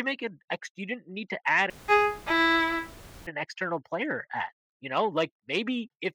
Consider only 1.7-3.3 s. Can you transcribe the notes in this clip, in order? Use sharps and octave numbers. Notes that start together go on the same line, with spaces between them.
G#4
E4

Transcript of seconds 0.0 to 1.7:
make an ex. You didn't need to add